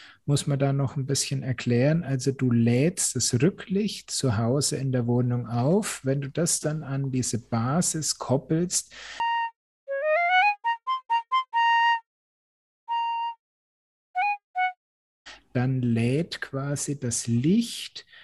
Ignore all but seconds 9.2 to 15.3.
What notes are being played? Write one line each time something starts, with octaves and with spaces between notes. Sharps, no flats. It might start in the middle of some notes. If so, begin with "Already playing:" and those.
Already playing: A#5
C#5
D#5
F5
F#5
G#5
A#5
C6
A#5
C6
A#5
A#5
F#5
G#5
F#5